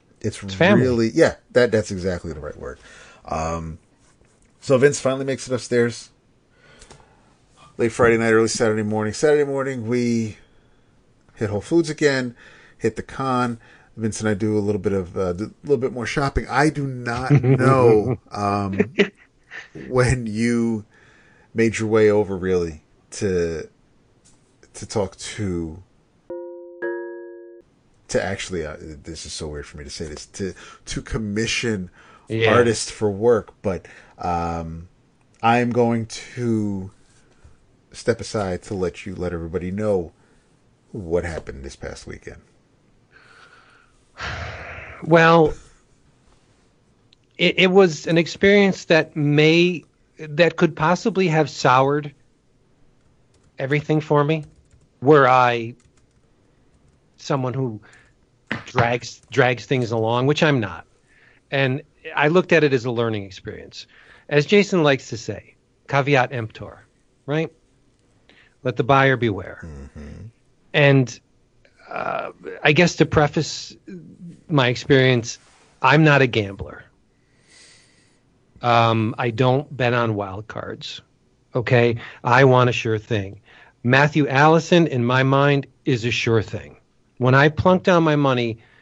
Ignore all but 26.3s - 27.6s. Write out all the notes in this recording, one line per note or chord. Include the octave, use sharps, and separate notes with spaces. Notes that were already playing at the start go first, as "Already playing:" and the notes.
Already playing: F4 C5
F4 A#4 C#5 G#6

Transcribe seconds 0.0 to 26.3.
it's, family. really yeah. That that's exactly the right word. Um, so Vince finally makes it upstairs. Late Friday night, early Saturday morning. Saturday morning, we hit Whole Foods again, hit the con. Vince and I do a little bit of uh, a little bit more shopping. I do not know um, when you made your way over really to to talk to